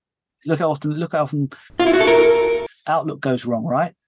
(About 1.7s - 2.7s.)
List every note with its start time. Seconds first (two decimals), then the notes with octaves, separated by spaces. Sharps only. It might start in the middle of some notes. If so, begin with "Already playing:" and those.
1.80 F4
1.87 E4
1.93 F#4
2.00 A4
2.07 A#4